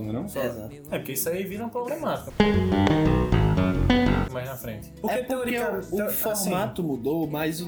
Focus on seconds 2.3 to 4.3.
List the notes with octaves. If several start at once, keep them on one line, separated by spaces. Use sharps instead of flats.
G#3
F#2
G2
D#3
B1
G#1
F#2
F1
B3
F#1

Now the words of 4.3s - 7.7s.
mais na frente. é porque teorica- o, o te- formato mudou, mas o